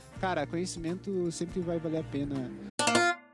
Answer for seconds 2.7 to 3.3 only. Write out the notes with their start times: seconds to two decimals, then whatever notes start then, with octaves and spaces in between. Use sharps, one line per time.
2.79 D4
2.87 A#3
2.95 F4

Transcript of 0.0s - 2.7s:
Cara, conhecimento sempre vai valer a pena.